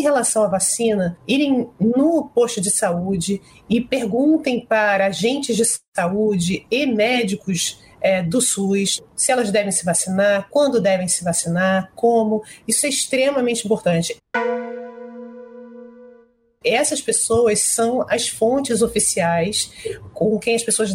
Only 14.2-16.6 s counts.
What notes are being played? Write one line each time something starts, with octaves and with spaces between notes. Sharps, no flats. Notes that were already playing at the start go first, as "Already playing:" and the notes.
A#3 B4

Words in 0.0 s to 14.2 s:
relação à vacina, irem no posto de saúde e perguntem para agentes de saúde e médicos é, do SUS, se elas devem se vacinar, quando devem se vacinar, como. Isso é extremamente importante.